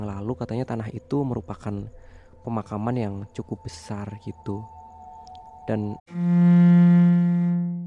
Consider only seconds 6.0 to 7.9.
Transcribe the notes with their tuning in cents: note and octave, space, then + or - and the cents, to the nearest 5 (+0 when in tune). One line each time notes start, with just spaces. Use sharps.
F3 -5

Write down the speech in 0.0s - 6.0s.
lalu katanya tanah itu merupakan pemakaman yang cukup besar gitu. Dan